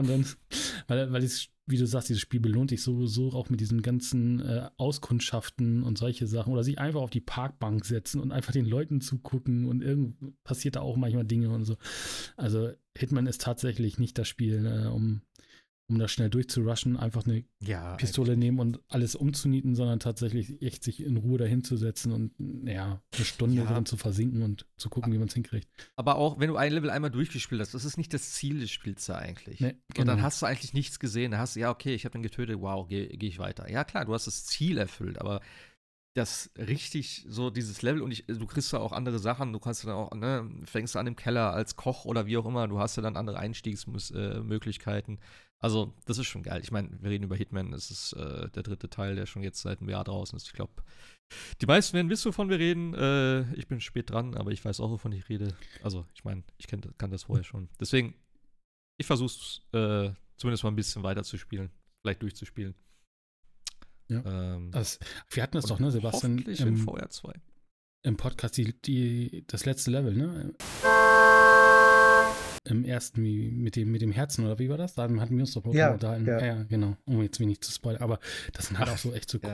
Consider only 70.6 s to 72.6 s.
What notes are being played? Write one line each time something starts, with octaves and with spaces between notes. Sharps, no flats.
A3 C5